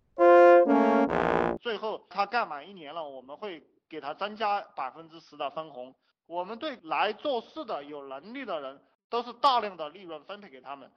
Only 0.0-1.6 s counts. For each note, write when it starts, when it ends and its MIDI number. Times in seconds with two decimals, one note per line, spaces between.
0.18 0.60 65
0.18 0.60 72
0.65 1.01 57
0.65 1.01 58
0.65 1.01 61
1.07 1.51 34
1.07 1.51 40
1.07 1.51 46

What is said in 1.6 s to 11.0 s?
最后他干满一年了，我们会给他增加百分之十的分红。我们对来做事的有能力的人都是大量的利润分配给他们。